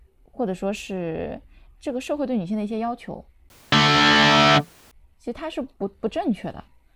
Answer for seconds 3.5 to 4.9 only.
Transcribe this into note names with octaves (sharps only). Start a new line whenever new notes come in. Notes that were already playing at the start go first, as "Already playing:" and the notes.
D3 A3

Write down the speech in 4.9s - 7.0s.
其实它是不不正确的。